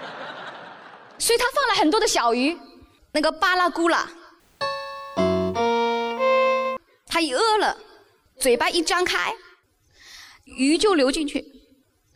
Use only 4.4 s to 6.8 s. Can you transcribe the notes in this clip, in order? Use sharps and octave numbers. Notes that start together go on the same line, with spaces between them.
C#5 A5
F#2 E4 C6
A#3 A#4
C5